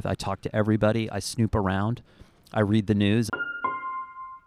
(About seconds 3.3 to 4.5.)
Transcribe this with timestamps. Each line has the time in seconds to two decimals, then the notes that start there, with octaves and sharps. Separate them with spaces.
3.33 F6
3.64 C6